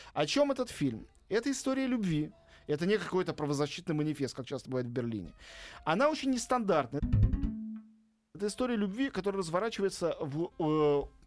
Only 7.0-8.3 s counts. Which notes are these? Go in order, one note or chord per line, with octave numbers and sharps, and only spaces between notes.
B3
G#2
C4
C#4
A3